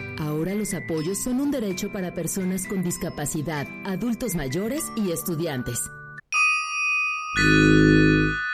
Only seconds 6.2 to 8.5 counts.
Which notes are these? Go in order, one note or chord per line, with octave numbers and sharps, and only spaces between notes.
D6 D#6 D#7
G#1 F#6 A6 B6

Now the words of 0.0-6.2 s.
Ahora los apoyos son un derecho para personas con discapacidad, adultos mayores y estudiantes.